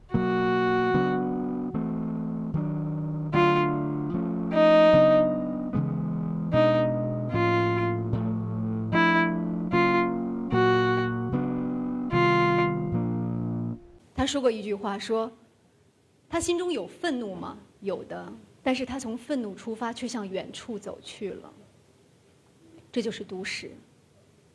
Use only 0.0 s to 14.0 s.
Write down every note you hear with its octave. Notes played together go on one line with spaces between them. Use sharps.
B2 F#3 A#3 F#4
C#3 F#3 B3 D4
E3 A3 C4
D#3 F#3 B3 D4
D3 F#3 A3 D4 F4
F3 A3 C#4
D#4
C#3 F#3 B3 D4
C#3 E3 G#3 B3
B2 G#3 B3 D4 D#4
A2 F3 A#3 C#4 F4
A2 F3 A3
F3 A3 D4 E4
C#3 F#3 A#3 C#4 F4
A#2 F#3 A#3 F#4
C#3 F#3 B3 D4
C3 D#3 G3 B3 F4
A#2 F3 A#3 D4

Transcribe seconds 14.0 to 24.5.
他说过一句话，说：“他心中有愤怒吗？有的，但是他从愤怒出发，却向远处走去了。这就是都市。”